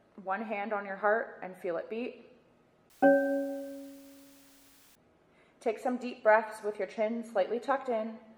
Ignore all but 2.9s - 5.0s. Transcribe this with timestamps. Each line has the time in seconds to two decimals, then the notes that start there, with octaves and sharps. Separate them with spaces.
3.02 C#4 C#5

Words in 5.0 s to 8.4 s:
Take some deep breaths with your chin slightly tucked in